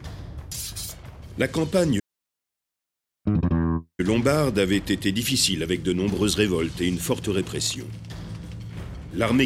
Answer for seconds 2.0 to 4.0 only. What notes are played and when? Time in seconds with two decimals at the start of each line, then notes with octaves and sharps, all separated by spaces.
3.27 G#2
3.35 E2
3.43 F2
3.51 E2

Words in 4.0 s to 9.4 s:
lombarde avait été difficile avec de nombreuses révoltes et une forte répression. L'armée